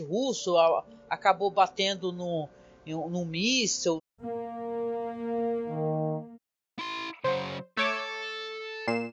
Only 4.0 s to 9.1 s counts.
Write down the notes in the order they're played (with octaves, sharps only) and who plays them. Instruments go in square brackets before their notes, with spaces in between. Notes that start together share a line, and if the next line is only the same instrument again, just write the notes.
[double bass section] A#3
[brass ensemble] D#3
[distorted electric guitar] E4 C6
[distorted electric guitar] C#3 F#3 [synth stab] C5
[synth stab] A3 C#5 D6 [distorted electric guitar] A4
[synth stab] A#2 C7 E7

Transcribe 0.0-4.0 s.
russo acabou batendo no, num míssil,